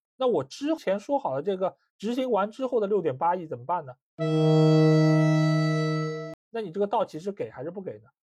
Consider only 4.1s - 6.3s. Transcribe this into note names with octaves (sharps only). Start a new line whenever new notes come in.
D#3 E5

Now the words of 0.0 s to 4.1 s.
那我之前说好的这个执行完之后的六点八亿怎么办呢？